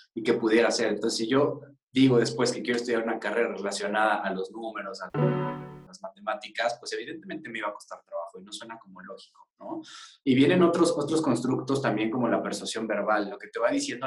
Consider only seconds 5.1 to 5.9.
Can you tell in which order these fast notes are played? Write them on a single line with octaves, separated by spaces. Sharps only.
D3 B3 F#3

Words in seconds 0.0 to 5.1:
y que pudiera hacer. Entonces, si yo digo después que quiero estudiar una carrera relacionada a los números, a